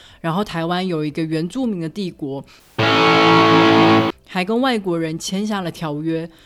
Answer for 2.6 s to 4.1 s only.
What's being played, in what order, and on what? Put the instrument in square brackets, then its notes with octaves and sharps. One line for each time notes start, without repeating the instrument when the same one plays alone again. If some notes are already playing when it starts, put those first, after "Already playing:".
[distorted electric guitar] A2 C#4